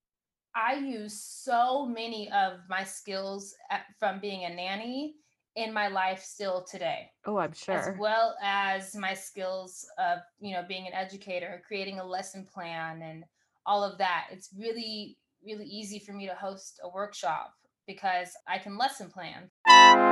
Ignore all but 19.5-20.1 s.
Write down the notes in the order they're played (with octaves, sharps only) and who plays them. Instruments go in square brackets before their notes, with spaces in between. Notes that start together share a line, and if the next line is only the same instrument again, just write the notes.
[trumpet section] G#3 C4 F4 A5 B5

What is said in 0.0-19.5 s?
I use so many of my skills at, from being a nanny in my life still today. Oh, I'm sure. As well as my skills of, you know, being an educator, creating a lesson plan and all of that. It's really, really easy for me to host a workshop because I can lesson plan.